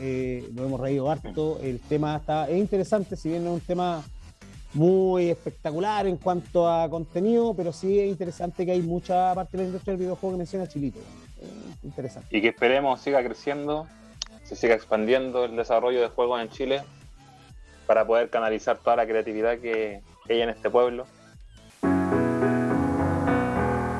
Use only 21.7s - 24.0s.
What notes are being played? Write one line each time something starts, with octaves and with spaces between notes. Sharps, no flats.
F#2 C#3 F#3 C#4 E4
B2 B3 E4 G#4
B2 B3 E4 G#4
F#1 E2 C#3 E3 B3
F#1 F#2 E3 B3
B1 B2 B3
E1 E2 B2